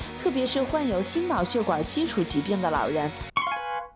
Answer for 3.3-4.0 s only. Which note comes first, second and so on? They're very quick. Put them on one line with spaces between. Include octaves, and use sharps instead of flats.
C#6 C6 F5 G#5 B4